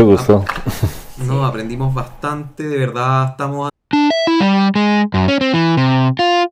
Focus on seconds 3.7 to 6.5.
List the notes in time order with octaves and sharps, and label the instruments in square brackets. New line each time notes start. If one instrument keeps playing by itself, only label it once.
[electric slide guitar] D4
E5
E4
G3
G#3
F#2
C#4
C4
E3
C3
F4